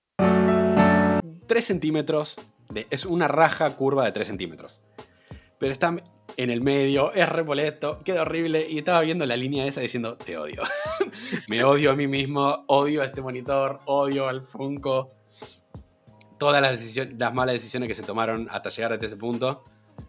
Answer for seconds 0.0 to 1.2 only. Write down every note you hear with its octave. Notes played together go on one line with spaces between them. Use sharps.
F#2 F#3 A3 D5
E5
F#2 F#3 A3 D4